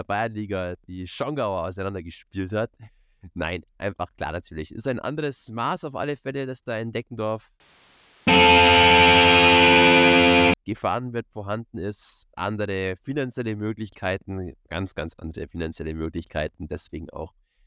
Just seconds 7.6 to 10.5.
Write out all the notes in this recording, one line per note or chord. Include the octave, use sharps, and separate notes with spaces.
C4 A4